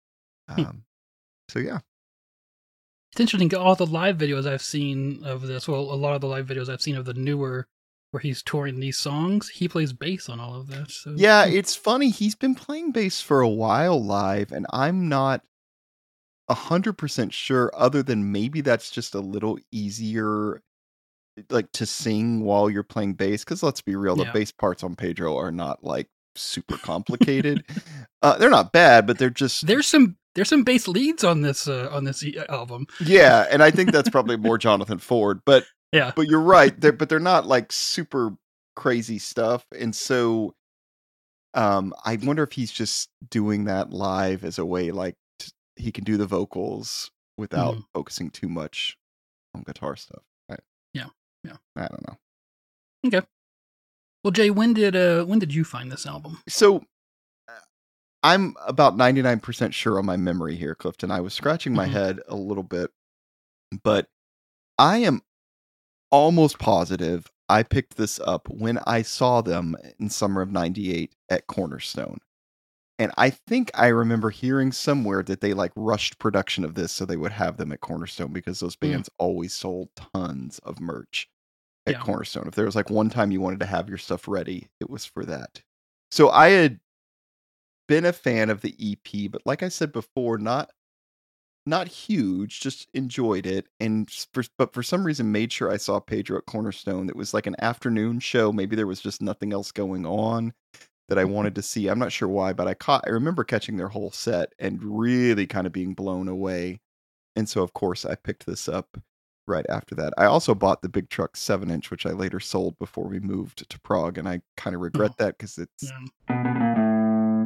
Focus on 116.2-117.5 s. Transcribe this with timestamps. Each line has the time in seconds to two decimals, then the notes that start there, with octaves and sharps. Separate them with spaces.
116.30 B2
116.45 B2
116.55 B2
116.60 A#2
116.76 A2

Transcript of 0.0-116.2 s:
Hmm. Um, so yeah, It's interesting. All the live videos I've seen of this, well, a lot of the live videos I've seen of the newer, where he's touring these songs, he plays bass on all of this. So yeah, it's funny. He's been playing bass for a while live, and I'm not a hundred percent sure. Other than maybe that's just a little easier, like to sing while you're playing bass. Because let's be real, the bass parts on Pedro are not like super complicated. uh, they're not bad, but they're just there's some there's some bass leads on this uh, on this e- album. yeah. And I think that's probably more Jonathan Ford, but Yeah, but you're right. They're, but they're not like super crazy stuff. And so um I wonder if he's just doing that live as a way like he can do the vocals without Mhm. focusing too much on guitar stuff. I, Yeah, yeah. I don't know. Okay. Well, Jay, when did uh when did you find this album? So uh, I'm about 99% sure on my memory here, Clifton. I was scratching my Mhm. head a little bit, but I am almost positive I picked this up when I saw them in summer of 98 at Cornerstone. And I think I remember hearing somewhere that they like rushed production of this so they would have them at Cornerstone because those Mm. bands always sold tons of merch at Yeah. Cornerstone. If there was like one time you wanted to have your stuff ready, it was for that. So I had been a fan of the EP, but like I said before, not not huge, just enjoyed it and for, but for some reason made sure I saw Pedro at Cornerstone. It was like an afternoon show. Maybe there was just nothing else going on that I wanted to see. I'm not sure why, but I caught I remember catching their whole set and really kind of being blown away. And so of course I picked this up right after that. I also bought the Big Truck 7 inch, which I later sold before we moved to Prague, and I kind of oh, regret that because it Yeah.